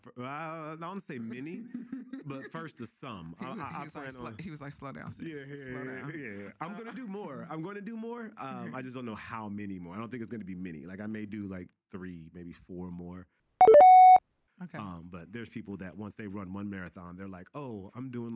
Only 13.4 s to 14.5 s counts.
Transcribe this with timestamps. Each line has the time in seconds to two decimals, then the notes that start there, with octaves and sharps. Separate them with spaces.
13.61 F#5
13.68 A4
13.74 D5
13.81 F#5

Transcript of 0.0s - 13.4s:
Uh, I don't say many, but first to some. I, I, he, I was like, plan slow, on. he was like, slow down, sis. Yeah, yeah, slow down. yeah, yeah. I'm gonna do more. I'm gonna do more. Um, I just don't know how many more. I don't think it's gonna be many. Like I may do like three, maybe four more.